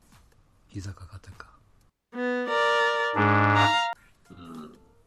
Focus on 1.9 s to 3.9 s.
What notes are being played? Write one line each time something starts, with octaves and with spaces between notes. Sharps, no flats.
B3
A#4 D5
G#2 G#3 D4
F5 A#5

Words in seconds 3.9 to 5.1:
うん。